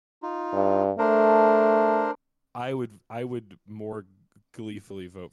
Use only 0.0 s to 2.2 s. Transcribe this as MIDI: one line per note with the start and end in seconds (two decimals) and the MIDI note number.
0.22 0.83 63
0.22 0.83 65
0.54 0.91 43
0.98 2.08 57
0.98 2.11 62
0.98 2.11 70
0.98 2.11 72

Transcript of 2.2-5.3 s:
I would I would more gleefully vote